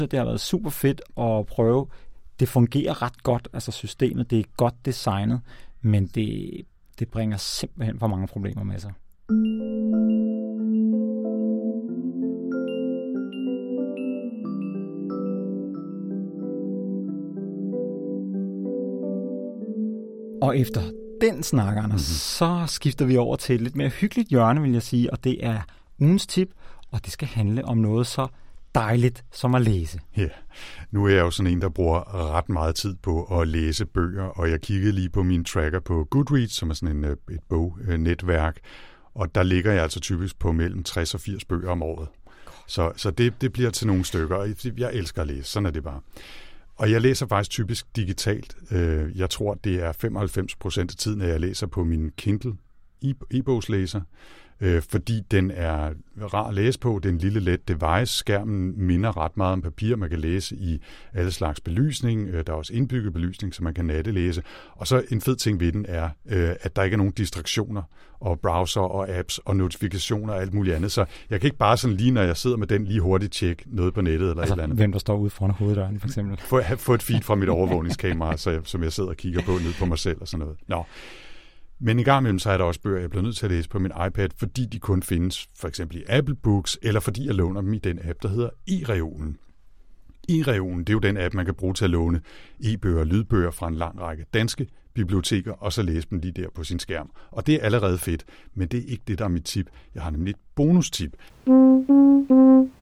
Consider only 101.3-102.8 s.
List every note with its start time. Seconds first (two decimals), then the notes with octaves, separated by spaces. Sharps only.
101.48 C4
101.89 C#4
102.30 C4